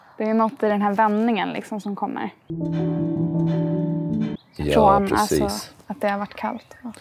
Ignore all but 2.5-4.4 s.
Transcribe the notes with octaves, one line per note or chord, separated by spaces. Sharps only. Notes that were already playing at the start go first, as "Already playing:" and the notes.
Already playing: E3
D4
F#4
E3
E3
D4
F#4
F#3
F#3
A3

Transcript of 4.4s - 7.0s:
Ja, Från, precis. Alltså, att det har varit kallt.